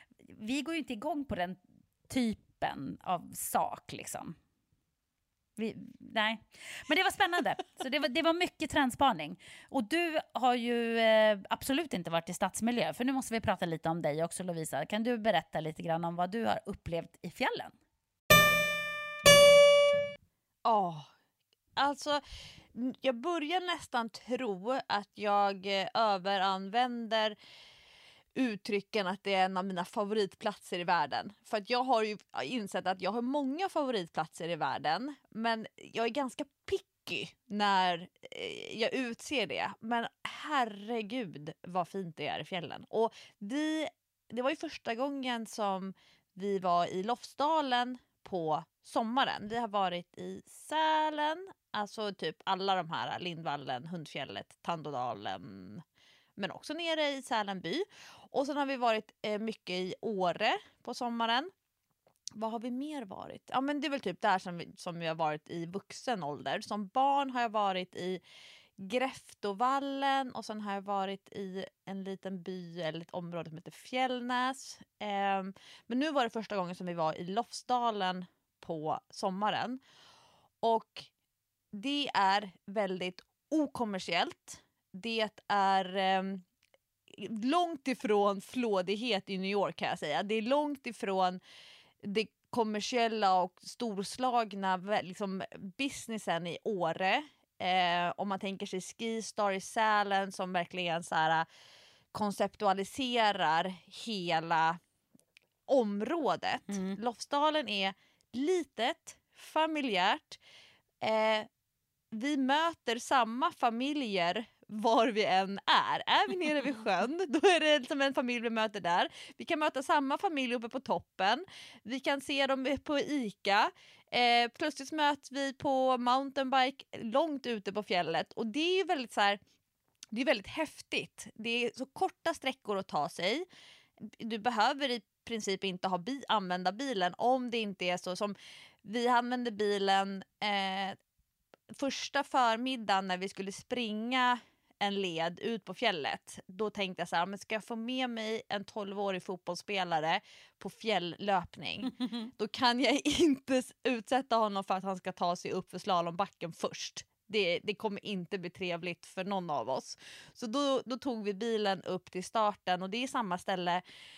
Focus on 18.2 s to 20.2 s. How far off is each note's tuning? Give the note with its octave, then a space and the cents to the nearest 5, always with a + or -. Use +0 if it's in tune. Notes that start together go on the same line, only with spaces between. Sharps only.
D5 +20
D5 -40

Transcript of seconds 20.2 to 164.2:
Ja, alltså jag börjar nästan tro att jag eh, överanvänder uttrycken att det är en av mina favoritplatser i världen. För att jag har ju insett att jag har många favoritplatser i världen men jag är ganska picky när eh, jag utser det. Men herregud vad fint det är i fjällen. Och vi, det var ju första gången som vi var i Lofsdalen på sommaren. Vi har varit i Sälen, alltså typ alla de här, Lindvallen, Hundfjället, Tandådalen, men också nere i Sälenby. Och sen har vi varit eh, mycket i Åre på sommaren. Vad har vi mer varit? Ja men det är väl typ där som vi, som vi har varit i vuxen ålder. Som barn har jag varit i Gräftovallen och sen har jag varit i en liten by eller ett område som heter Fjällnäs. Eh, men nu var det första gången som vi var i Lofsdalen på sommaren. Och det är väldigt okommersiellt. Det är ehm, långt ifrån flådighet i New York kan jag säga. Det är långt ifrån det kommersiella och storslagna liksom, businessen i Åre. Eh, om man tänker sig Skistar i Sälen som verkligen så här, konceptualiserar hela området. Lofsdalen är litet, familjärt, eh, vi möter samma familjer var vi än är. Är vi nere vid sjön, då är det som en familj vi möter där. Vi kan möta samma familj uppe på toppen. Vi kan se dem på ICA. Eh, plötsligt möts vi på mountainbike långt ute på fjället och det är ju väldigt så här, det är väldigt häftigt. Det är så korta sträckor att ta sig. Du behöver i princip inte ha bi använda bilen om det inte är så som vi använde bilen eh, första förmiddagen när vi skulle springa en led ut på fjället. Då tänkte jag så här, men ska jag få med mig en 12-årig fotbollsspelare på fjälllöpning, då kan jag inte utsätta honom för att han ska ta sig upp för slalombacken först. Det, det, kommer inte bli trevligt för någon av oss. Så då, då tog vi bilen upp till starten och det är samma ställe